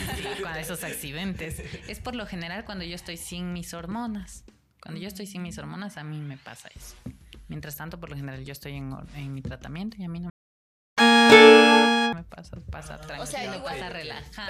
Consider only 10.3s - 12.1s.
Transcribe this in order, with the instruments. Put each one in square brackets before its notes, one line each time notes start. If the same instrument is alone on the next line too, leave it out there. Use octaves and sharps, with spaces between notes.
[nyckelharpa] A#3 G#5
[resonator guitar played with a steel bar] D4 A4